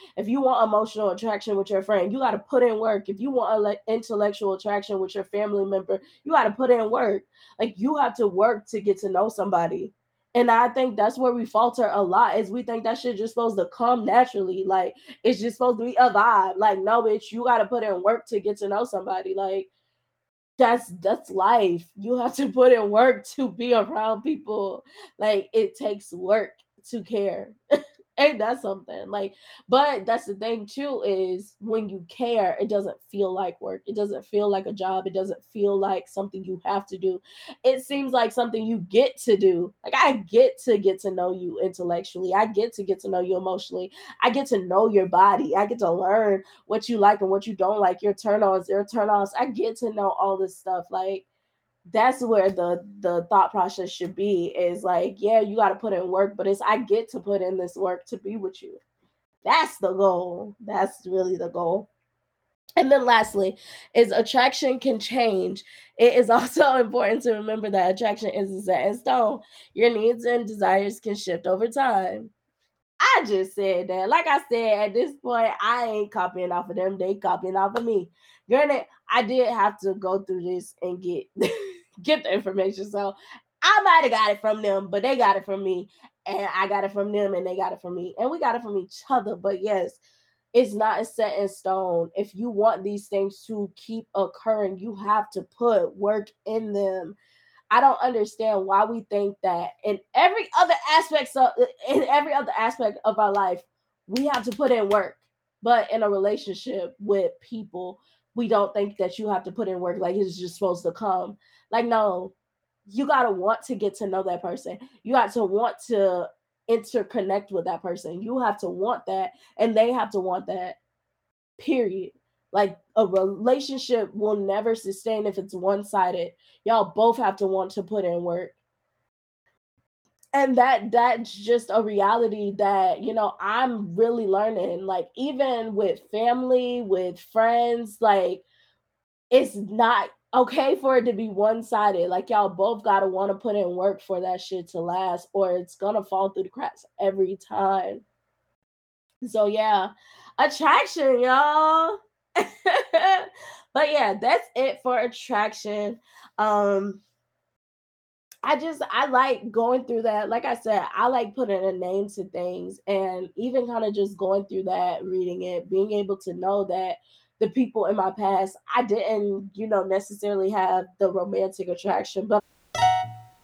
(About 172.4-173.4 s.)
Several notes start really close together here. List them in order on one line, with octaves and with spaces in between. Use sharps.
E5 A#5 F#5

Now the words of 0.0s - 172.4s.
If you want emotional attraction with your friend, you got to put in work. If you want intellectual attraction with your family member, you got to put in work. Like you have to work to get to know somebody. And I think that's where we falter a lot is we think that shit just supposed to come naturally. Like it's just supposed to be a vibe. Like, no, bitch, you gotta put in work to get to know somebody. Like that's that's life. You have to put in work to be around people. Like it takes work to care. ain't that something like but that's the thing too is when you care it doesn't feel like work. It doesn't feel like a job. It doesn't feel like something you have to do. It seems like something you get to do. Like i get to get to know you intellectually. I get to get to know you emotionally. I get to know your body. I get to learn what you like and what you don't like your turn ons your turn offs i get to know all this stuff like that's where the the thought process should be is like yeah you got to put in work but it's i get to put in this work to be with you that's the goal that's really the goal and then lastly is attraction can change it is also important to remember that attraction isn't set in stone your needs and desires can shift over time I just said that. Like I said, at this point, I ain't copying off of them. They copying off of me. Granted, I did have to go through this and get get the information. So I might have got it from them, but they got it from me, and I got it from them, and they got it from me, and we got it from each other. But yes, it's not set in stone. If you want these things to keep occurring, you have to put work in them. I don't understand why we think that in every other aspects of in every other aspect of our life, we have to put in work. But in a relationship with people, we don't think that you have to put in work like it's just supposed to come. Like, no, you got to want to get to know that person. You got to want to interconnect with that person. You have to want that, and they have to want that, period. Like, a relationship will never sustain if it's one sided. Y'all both have to want to put in work and that that's just a reality that you know i'm really learning like even with family with friends like it's not okay for it to be one-sided. Like y'all both gotta want to put in work for that shit to last or it's gonna fall through the cracks every time. So yeah. Attraction y'all. But yeah that's it for attraction. Um I just I like going through that. Like I said, I like putting a name to things and even kind of just going through that, reading it, being able to know that the people in my past, I didn't, you know, necessarily have the romantic attraction, but